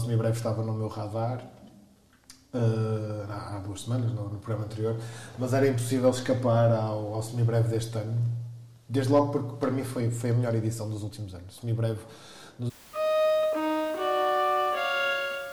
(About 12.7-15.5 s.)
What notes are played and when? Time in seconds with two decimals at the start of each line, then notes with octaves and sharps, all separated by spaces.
12.94 D#5
13.55 D#4
13.97 F#4 D5
14.75 C#5 F5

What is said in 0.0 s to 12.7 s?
o semi-breve estava no meu radar. uh, há há duas semanas, no, no programa anterior, mas era impossível escapar ao, ao semi-breve deste ano. Desde logo porque para mim foi, foi a melhor edição dos últimos anos. Semi-breve nos